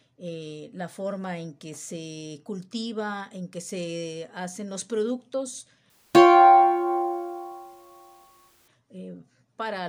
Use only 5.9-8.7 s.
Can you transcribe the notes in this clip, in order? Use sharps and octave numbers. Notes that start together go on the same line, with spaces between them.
F4 C#5 G5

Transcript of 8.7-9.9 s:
eh, para